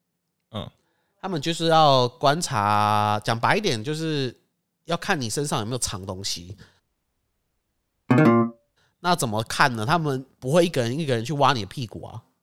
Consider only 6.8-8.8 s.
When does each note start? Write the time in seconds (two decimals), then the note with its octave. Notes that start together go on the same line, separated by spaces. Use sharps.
8.11 B2
8.18 D#3
8.25 A#2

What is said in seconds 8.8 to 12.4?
那怎么看呢？他们不会一个人一个人去挖你的屁股啊，